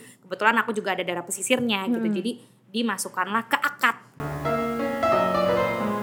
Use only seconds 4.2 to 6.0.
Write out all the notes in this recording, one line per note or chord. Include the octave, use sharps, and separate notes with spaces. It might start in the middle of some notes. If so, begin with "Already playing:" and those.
Already playing: D2 C#3
A#3 E5
C#4
E5
F#3 D#5
D5
A#2 B4
C5
G#3